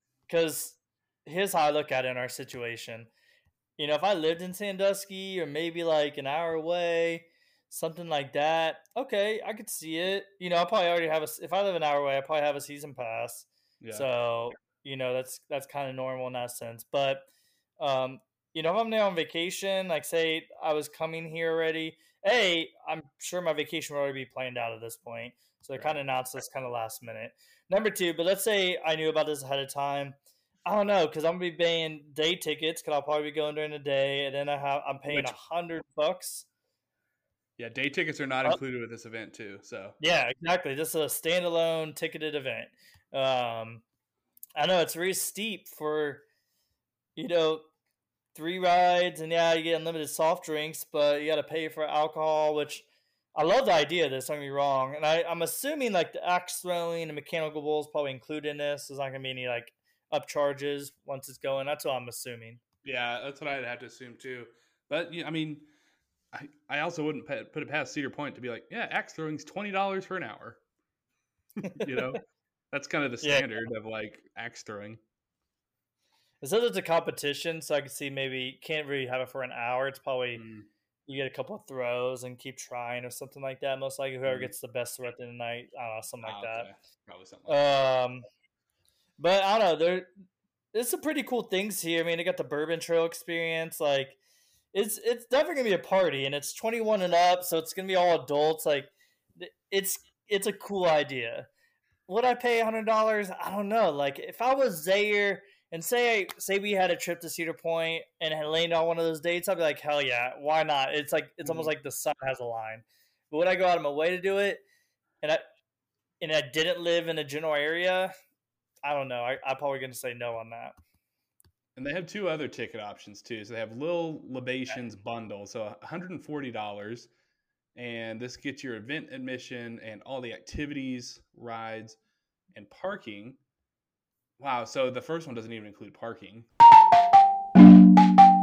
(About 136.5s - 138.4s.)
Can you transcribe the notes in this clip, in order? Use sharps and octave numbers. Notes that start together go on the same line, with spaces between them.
A#5
A5
F5
G5
F#3 A#3 D4
G#5
G5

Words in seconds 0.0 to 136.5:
because here's how I look at it in our situation. You know, if I lived in Sandusky or maybe like an hour away, something like that, okay, I could see it. You know, I probably already have a. If I live an hour away, I probably have a season pass. Yeah. So you know, that's that's kind of normal in that sense. But um, you know, if I'm there on vacation, like say I was coming here already, hey, I'm sure my vacation would already be planned out at this point. So they right. kind of announced this kind of last minute. Number two, but let's say I knew about this ahead of time. I don't know because I'm gonna be paying day tickets because I'll probably be going during the day, and then I have I'm paying a hundred bucks. Yeah, day tickets are not included with this event too. So yeah, exactly. This is a standalone ticketed event. Um, I know it's very steep for you know three rides, and yeah, you get unlimited soft drinks, but you got to pay for alcohol, which I love the idea of this. Don't get me wrong, and I, I'm assuming like the axe throwing and mechanical bulls probably included in this. There's not gonna be any like up charges once it's going. That's what I'm assuming. Yeah, that's what I'd have to assume too. But yeah, I mean, I, I also wouldn't put it past Cedar Point to be like, yeah, axe throwing's twenty dollars for an hour. you know, that's kind of the standard yeah. of like axe throwing. It says it's a competition, so I can see maybe can't really have it for an hour. It's probably mm. you get a couple of throws and keep trying or something like that. Most likely, whoever mm. gets the best throw at the end of the night, I don't know, something like oh, that. Probably something. Like um, that. but I don't know. There, there's some pretty cool things here. I mean, I got the Bourbon Trail experience. Like, it's it's definitely gonna be a party, and it's 21 and up, so it's gonna be all adults. Like, it's it's a cool idea. Would I pay hundred dollars? I don't know. Like, if I was Zaire and say say we had a trip to Cedar Point and had landed on one of those dates, I'd be like, hell yeah, why not? It's like it's mm-hmm. almost like the sun has a line. But would I go out of my way to do it? And I and I didn't live in a general area. I don't know. I, I'm probably going to say no on that. And they have two other ticket options too. So they have Lil Libations bundle, so $140, and this gets your event admission and all the activities, rides, and parking. Wow, so the first one doesn't even include parking.